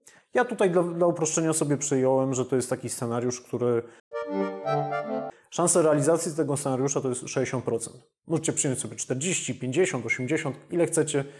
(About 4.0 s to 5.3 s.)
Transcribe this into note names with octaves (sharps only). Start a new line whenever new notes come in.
A#4 D5
G3 D4
A#4 D5
D3 E5 G5
D5 F5
A3 C4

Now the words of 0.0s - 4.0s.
Ja tutaj dla, dla uproszczenia sobie przyjąłem, że to jest taki scenariusz, który